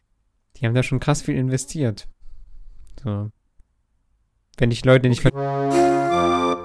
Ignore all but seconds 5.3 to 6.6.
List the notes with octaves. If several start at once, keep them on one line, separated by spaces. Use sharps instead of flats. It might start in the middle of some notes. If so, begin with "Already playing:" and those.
C#3
F4
F2 F3 D6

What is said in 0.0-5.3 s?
die haben da schon krass viel investiert. So. Wenn ich Leute nicht Okay.